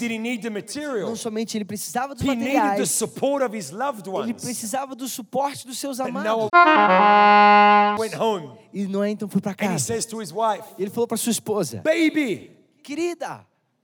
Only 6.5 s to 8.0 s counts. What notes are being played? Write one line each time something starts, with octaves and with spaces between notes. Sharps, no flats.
F4
D#4
G#3
F#3
G#3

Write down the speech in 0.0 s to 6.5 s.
did he need the Não material, somente ele precisava dos he needed the materiais, support of his loved ele ones. precisava do suporte dos seus And Noah amados.